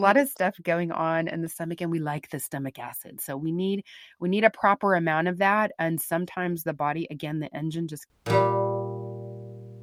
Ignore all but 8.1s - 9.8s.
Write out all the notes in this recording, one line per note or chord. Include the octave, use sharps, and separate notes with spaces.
A#2 G3